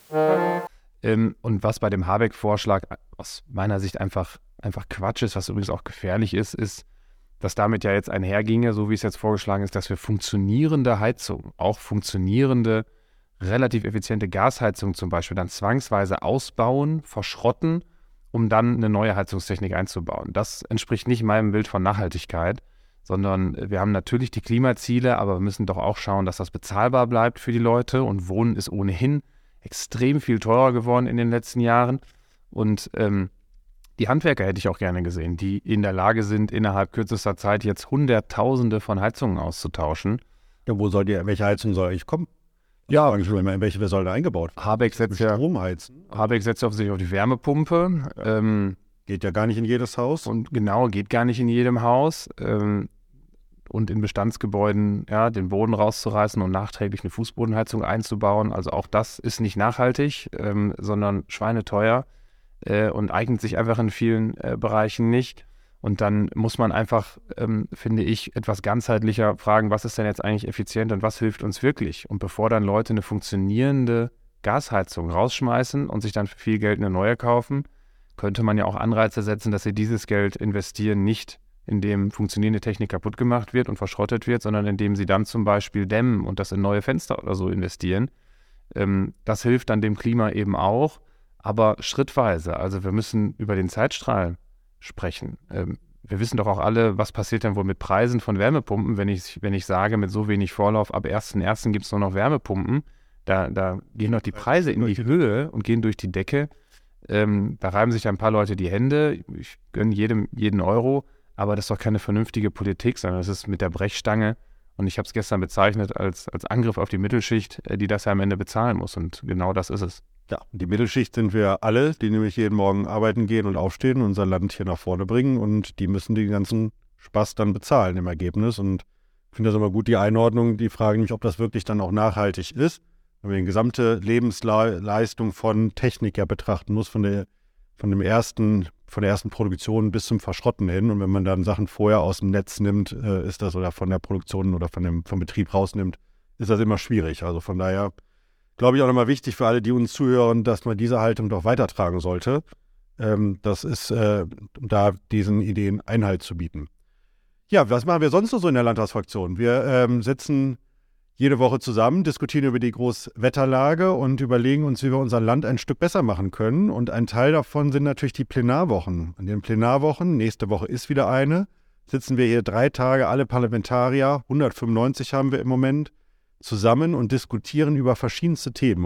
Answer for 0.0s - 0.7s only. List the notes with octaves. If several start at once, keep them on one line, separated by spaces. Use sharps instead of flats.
D#3
F#3
F3